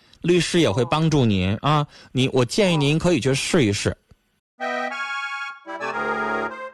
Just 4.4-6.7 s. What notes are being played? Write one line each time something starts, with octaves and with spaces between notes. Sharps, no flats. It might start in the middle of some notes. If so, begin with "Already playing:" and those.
B3 D#5 E5 G5
G#5 C#6 F6
G3 E4
C3 A3 D5 G#5 E6
D2 A2 G#4 A#4
C5